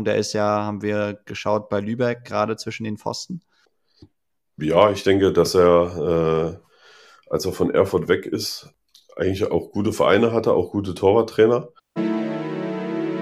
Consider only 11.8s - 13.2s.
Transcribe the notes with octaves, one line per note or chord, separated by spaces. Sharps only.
D#3 F#3 A3 E4